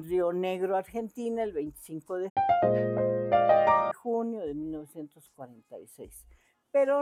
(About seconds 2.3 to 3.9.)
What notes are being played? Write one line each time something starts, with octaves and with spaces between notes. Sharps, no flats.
G5
F5
A#2 G#3 C5 D#5
C5 D#5
D5 F5
D#5 G5
A#5 D6